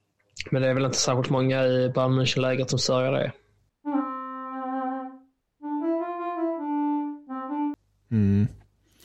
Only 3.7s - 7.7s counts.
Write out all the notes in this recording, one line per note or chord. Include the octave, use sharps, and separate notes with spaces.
D4
C4
D4
E4
F4
F4
E4
D4
C4
D4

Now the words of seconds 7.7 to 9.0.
Mm.